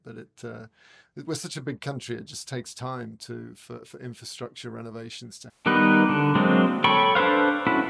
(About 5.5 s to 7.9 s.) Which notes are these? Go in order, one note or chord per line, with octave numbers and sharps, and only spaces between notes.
D#3 G3 B3 D#4 B4
D3
F#3 G#3 A#3 C4 D4
A4 C#5 G5 B5 C#6
D4 A4 B4 C5 F5
C#4 E4 F#4 A4 B5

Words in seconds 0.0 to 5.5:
But it uh, we're such a big country; it just takes time to for, for infrastructure renovations to